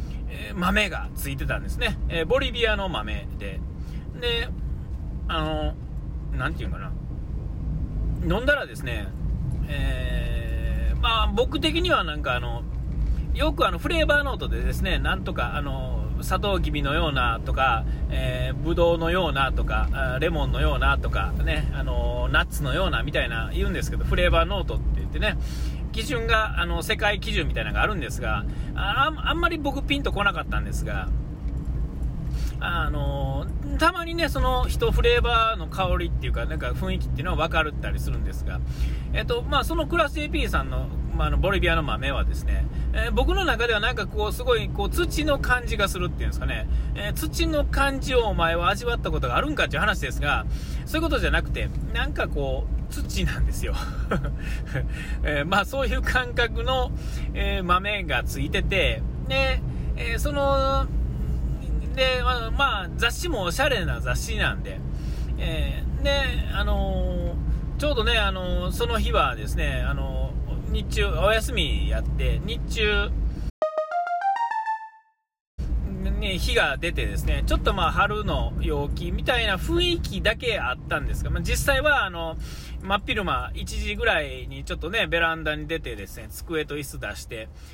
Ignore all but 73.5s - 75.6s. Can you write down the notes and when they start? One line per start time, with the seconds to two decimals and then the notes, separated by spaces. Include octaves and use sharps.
73.62 D#5
73.78 D#5
73.91 F5
74.07 F5
74.21 G5
74.36 A#5
74.51 A5
74.66 A5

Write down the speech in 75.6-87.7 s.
ね、日が出てですね、ちょっとまあ春の陽気みたいな雰囲気だけあったんですが、まあ、実際はあの、真っ昼間1時ぐらいにちょっとね、ベランダに出てですね、机と椅子出して、